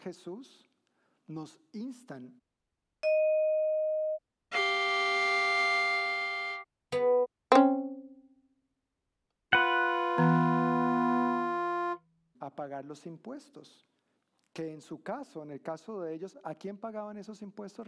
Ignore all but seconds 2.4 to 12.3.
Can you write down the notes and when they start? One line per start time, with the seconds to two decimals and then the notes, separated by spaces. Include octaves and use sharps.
3.03 D#5
4.52 G4 F5
6.92 B3
7.52 C4 C#4
9.53 F4 B4 F#5
10.18 E3 B3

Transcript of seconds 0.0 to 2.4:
Jesús, nos instan